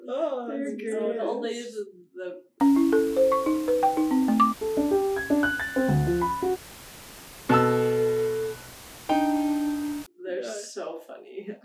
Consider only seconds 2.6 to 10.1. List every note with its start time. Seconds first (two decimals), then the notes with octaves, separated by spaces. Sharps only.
2.61 C#4
2.76 E4
2.92 A4
3.16 C5
3.32 C#6
3.46 D#4
3.68 B4
3.83 G5
3.97 D#4
4.11 C4
4.28 A3
4.40 D6
4.61 A4
4.77 D4
4.91 G4
5.16 G#6
5.30 D4
5.43 F#6
5.60 A6
5.76 C4
5.88 D2
6.07 F3
6.21 B5
6.42 F#4
7.49 B2 A4 A5 E6
9.09 D4 D#4 G5